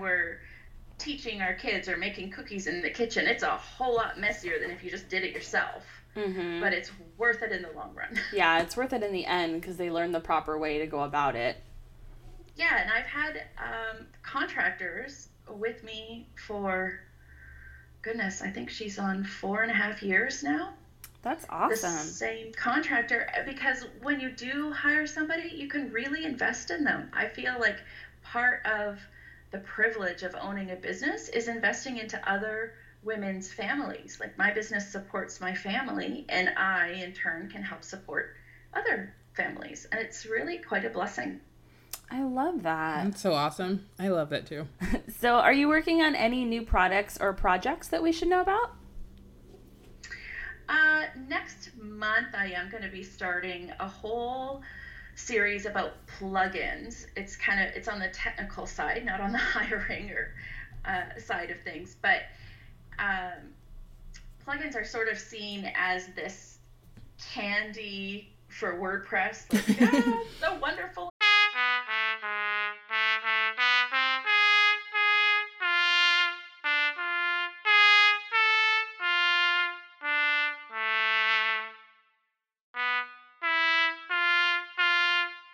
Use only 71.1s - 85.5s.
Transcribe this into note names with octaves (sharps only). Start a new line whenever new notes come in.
G#4
B3
A3
G#3
A3
A3
B3
C4
G#4
G#4
F4
D4
F4
G#4
A4
F4
D4
A3
B3
E4
F4
F4